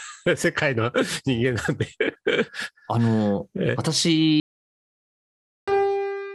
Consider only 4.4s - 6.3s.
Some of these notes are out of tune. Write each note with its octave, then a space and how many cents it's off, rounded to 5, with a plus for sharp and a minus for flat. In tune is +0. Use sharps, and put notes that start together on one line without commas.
G4 +20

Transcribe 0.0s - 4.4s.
世界の人間なんで。あの、 え